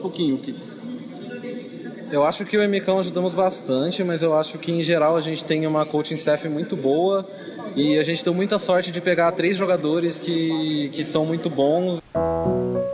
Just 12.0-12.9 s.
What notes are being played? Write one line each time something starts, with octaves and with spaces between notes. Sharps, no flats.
E2 E5
B2 F#3
C#5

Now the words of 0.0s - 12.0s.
um pouquinho. Eu acho que o Emicão ajudamos bastante, mas eu acho que em geral a gente tem uma coaching staff muito boa e a gente deu muita sorte de pegar três jogadores que, que são muito bons